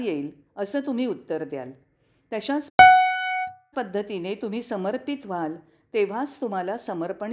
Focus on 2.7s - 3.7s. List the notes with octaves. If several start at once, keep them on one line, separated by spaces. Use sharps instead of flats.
F#5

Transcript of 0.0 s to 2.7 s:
येईल असं तुम्ही उत्तर द्याल. तशाच